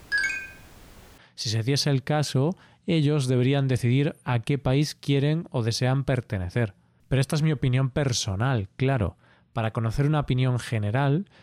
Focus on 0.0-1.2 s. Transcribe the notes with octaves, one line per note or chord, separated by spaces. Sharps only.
G#6
G6
C#7
D#7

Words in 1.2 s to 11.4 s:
Si se diese el caso, ellos deberían decidir a qué país quieren o desean pertenecer. Pero esta es mi opinión personal, claro. Para conocer una opinión general,